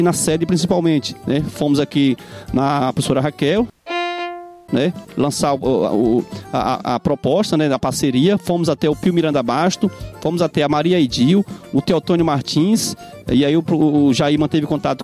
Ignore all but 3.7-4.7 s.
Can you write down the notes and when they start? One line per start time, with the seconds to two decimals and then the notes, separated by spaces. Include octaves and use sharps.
3.87 F4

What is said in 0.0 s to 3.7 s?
na sede principalmente. Né? Fomos aqui na professora Raquel,